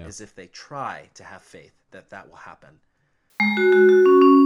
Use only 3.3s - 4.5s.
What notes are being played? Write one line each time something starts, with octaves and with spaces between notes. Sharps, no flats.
G#3
F#4
F#4
F#4
C#4
C#4